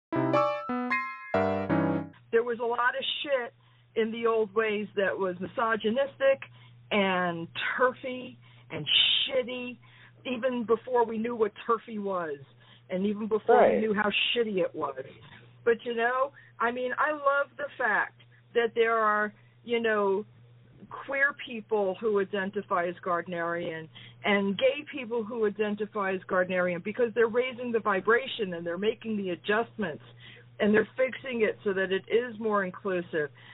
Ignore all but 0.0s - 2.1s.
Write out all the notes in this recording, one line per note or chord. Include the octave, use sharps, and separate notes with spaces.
C3 D#4 E4
D5 G#5 C#6 D6 E6
B3
C6 G#6 A#6 C7 D#7
G2 A#4 D5 E5 F#5
G2 E3 C#4 D#4